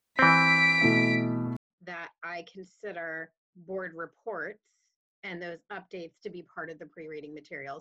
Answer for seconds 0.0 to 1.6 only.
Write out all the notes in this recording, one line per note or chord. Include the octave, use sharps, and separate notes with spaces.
E3 C4 B6 D7
B2 A3 E4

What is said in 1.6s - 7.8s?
that I consider board reports and those updates to be part of the pre-reading material.